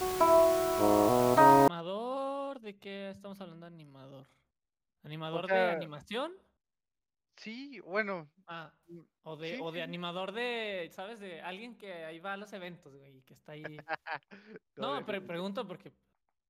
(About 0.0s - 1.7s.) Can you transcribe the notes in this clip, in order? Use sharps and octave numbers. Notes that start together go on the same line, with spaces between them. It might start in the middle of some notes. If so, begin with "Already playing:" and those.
Already playing: F#4
E4
G#2
B2
C#3 D#4